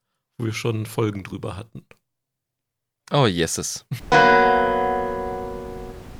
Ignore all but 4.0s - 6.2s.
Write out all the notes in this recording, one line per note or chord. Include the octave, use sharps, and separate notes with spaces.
F#3 A#3 B3